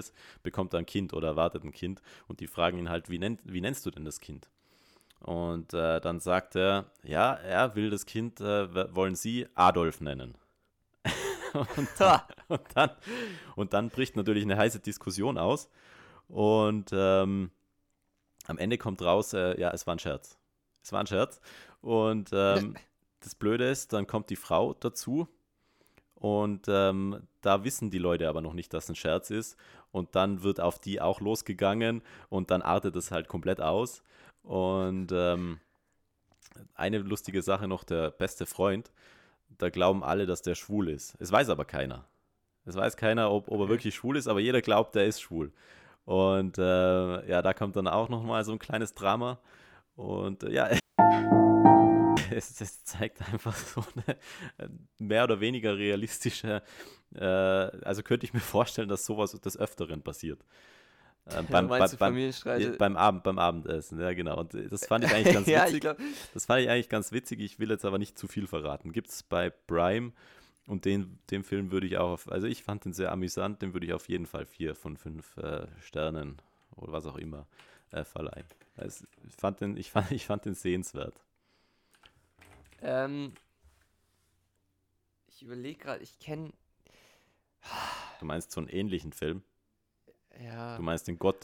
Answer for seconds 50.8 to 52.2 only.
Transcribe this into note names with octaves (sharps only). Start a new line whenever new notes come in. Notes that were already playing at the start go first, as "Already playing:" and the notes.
A1 F5 A5
A1
A1 G5 A#5